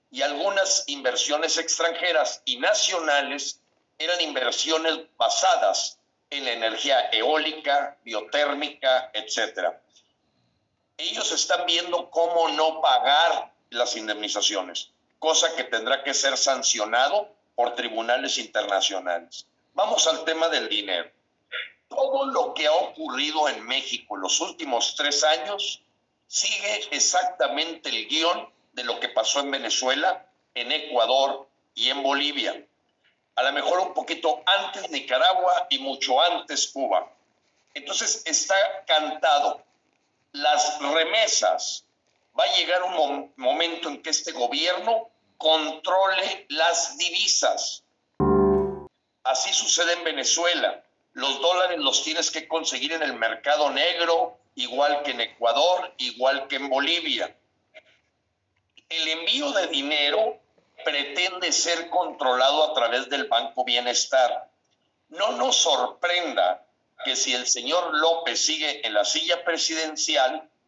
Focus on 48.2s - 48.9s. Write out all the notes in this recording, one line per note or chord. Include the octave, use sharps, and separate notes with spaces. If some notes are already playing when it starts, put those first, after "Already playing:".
Already playing: D2 D3 G3